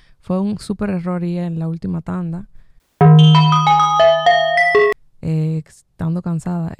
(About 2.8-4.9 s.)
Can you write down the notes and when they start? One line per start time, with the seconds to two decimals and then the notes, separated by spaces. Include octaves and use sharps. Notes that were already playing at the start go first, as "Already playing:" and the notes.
3.01 D#3
3.19 G7
3.35 B5
3.52 D#6
3.67 G#5
3.80 D#6
4.00 E5
4.26 F5
4.57 B6
4.75 G#4